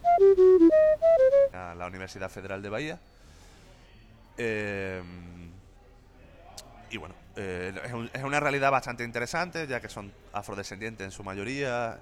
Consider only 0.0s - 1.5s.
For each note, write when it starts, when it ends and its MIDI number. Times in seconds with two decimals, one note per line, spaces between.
0.05 0.19 77
0.19 0.32 67
0.37 0.59 66
0.59 0.70 64
0.71 0.93 75
1.02 1.16 76
1.18 1.28 72
1.31 1.44 73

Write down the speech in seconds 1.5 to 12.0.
a la Universidad Federal de Bahía. Eh, y bueno, eh, es, un- es una realidad bastante interesante, ya que son afrodescendientes en su mayoría.